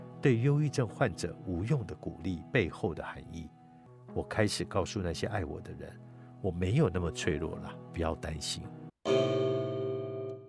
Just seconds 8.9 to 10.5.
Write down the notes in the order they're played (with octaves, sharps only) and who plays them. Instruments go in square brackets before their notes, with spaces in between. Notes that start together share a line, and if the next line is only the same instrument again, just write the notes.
[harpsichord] D#2 A2 C3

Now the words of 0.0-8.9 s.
对忧郁症患者无用的鼓励背后的含义。我开始告诉那些爱我的人，我没有那么脆弱了，不要担心。